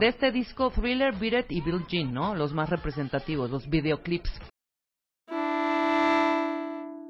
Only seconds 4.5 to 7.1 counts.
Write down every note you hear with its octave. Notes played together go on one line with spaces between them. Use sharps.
D4 E4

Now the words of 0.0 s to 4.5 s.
De este disco, Thriller, Beat It y Bill Jean, ¿no? Los más representativos, los videoclips.